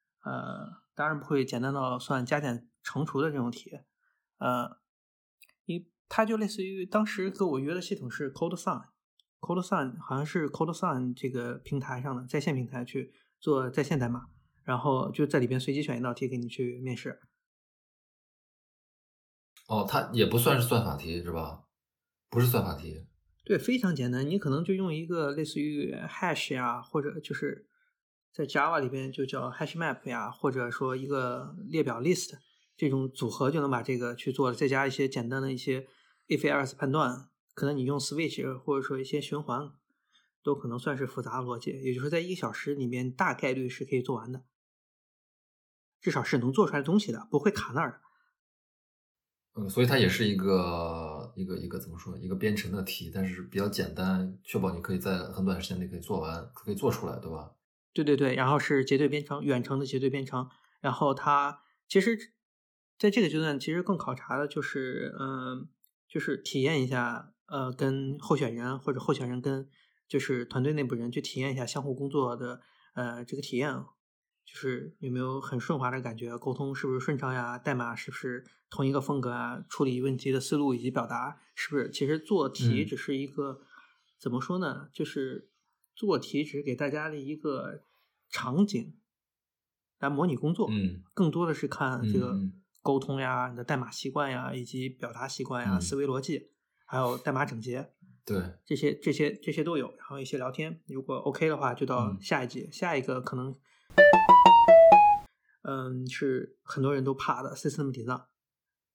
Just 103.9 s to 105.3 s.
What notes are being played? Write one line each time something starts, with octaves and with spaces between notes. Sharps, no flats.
D5
A5
B5
A#5
E5
G#5